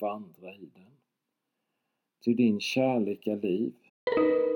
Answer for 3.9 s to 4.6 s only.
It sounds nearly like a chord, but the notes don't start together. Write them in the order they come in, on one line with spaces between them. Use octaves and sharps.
B4 A#4 D#4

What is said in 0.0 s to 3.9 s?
vandrar i den. Ty din kärlek är liv,